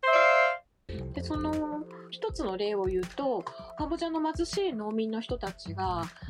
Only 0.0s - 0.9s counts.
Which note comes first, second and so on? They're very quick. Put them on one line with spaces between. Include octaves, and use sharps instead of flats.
C5 E5 D5 F5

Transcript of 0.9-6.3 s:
で、その一つの例を言うと、カンボジアの貧しい農民の人たちが